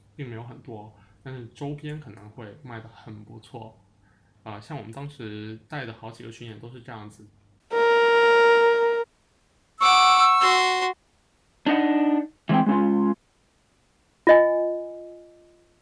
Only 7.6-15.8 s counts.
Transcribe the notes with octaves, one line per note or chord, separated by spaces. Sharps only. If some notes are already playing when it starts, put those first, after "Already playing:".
A#4
F#5 C#6 D6 E6
F#4 C6
D4 D#4 D#5 F#5
E3 G#3 C4 G5
G#3 C#4 F4
F4 D#5 G#5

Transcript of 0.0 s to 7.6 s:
并没有很多，但是周边可能会卖的很不错。啊、像我们当时带的好几个巡演都是这样子，